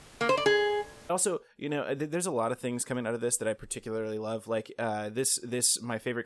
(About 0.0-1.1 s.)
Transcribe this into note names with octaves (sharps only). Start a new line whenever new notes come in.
A#3
C5
D5
G#4